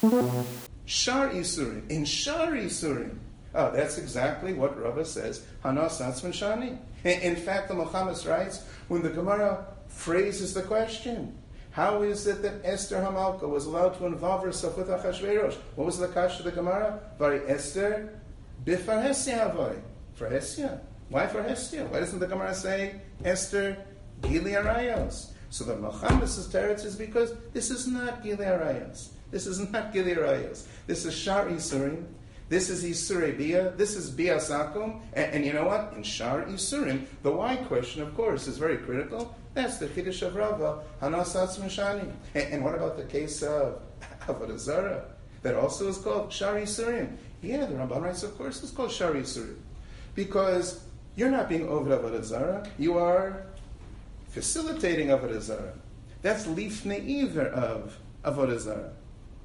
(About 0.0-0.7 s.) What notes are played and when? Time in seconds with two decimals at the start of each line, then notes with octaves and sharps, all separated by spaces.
0.03 A3
0.12 B3
0.21 B2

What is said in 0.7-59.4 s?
Shar Isurim. In Shar Isurim. Oh, that's exactly what Rava says. Hanas. In fact, the Muhammad writes, when the Gemara phrases the question, how is it that Esther Hamalka was allowed to involve herself with Achashverosh? What was the kash of the Gemara? Vari Esther bifarhesia. For Hesia. Why for Hesia? Why doesn't the Gemara say Esther Gili Arayos? So the Muhammad's teretz is because this is not Gili Arayos. This is not Gili Arayos. This is Shar Isurim. This is Isurei Bia. This is Biasakum. And, and you know what? In Shar Isurim, the why question, of course, is very critical. That's the Chiddush of Rava, Hanasatz Mishani. And, and what about the case of Avodah Zarah? That also is called Shar Isurim. Yeah, the Ramban writes, of course, it's called Shar Isurim. Because you're not being over Avodah Zarah. You are facilitating Avodah Zarah. That's lifnei iver of Avodah Zarah.